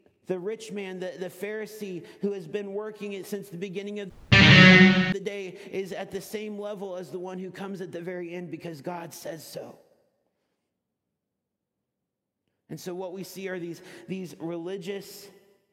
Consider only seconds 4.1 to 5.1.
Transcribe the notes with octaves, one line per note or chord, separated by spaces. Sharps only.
G3
D#3
F#3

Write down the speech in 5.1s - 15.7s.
the day, is at the same level as the one who comes at the very end because God says so. And so, what we see are these, these religious